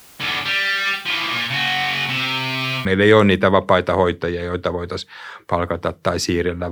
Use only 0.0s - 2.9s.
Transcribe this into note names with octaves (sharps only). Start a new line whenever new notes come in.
E2 D3
G3
E3 F3
A#2
C#3 F#4
C3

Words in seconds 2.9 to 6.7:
Meillä ei ole niitä vapaita hoitajia, joita voitaisiin palkata tai siirrellä,